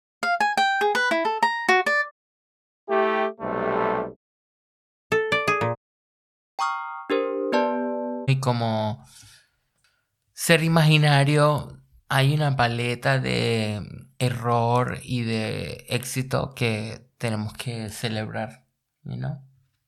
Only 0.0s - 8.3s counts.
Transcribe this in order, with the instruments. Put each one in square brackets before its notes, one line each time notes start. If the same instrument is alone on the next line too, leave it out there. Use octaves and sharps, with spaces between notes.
[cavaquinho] F5
G#5
G5
G#4
B4
E4
A4
A#5
F#4
D5
[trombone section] A3 E4 G4
B1 C3 G3 A3 A4
[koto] A4
D5
G#4
A#2
[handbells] G5 A#5 C#6 D#6 F6
D4 G4 A#4 C5
B3 G4 B4 D5 A5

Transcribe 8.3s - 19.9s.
y como ser imaginario hay una paleta de error y de éxito que tenemos que celebrar, you know?